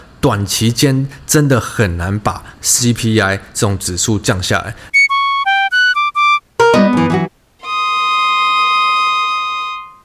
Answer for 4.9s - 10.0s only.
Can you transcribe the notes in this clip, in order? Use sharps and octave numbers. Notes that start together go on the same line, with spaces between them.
C#7
C#6
G5
F#6
D6
D6
A#4
G3 B3 E4 D#5
F#2 E3
E3 F#3 F#4
C6 D#6